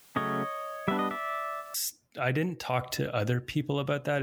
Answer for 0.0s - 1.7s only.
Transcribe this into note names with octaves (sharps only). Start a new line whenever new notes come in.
C#3 F#3 A3 C#4 C#5 D#5
G3 B3 D4 E5
D#5
D5 E5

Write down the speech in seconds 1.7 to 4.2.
I didn't talk to other people about that.